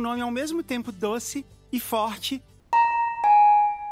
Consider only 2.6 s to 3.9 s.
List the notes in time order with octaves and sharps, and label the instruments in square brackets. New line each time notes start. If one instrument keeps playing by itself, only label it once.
[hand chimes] A#5
G#5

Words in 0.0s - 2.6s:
nome ao mesmo tempo doce e forte,